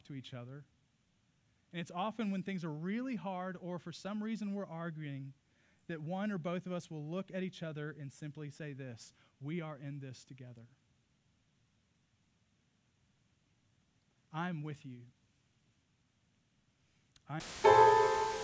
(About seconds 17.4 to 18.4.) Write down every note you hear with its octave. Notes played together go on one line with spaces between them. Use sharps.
G#4 A4 C5 B5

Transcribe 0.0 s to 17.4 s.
to each other. And it's often when things are really hard or for some reason we're arguing that one or both of us will look at each other and simply say this We are in this together. I'm with you. I